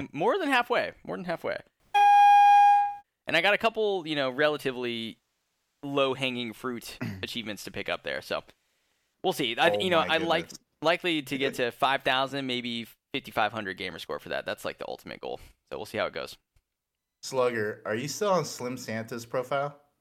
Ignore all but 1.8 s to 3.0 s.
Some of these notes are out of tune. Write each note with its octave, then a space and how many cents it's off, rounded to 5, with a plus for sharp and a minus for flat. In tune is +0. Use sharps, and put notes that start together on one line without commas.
G#5 -30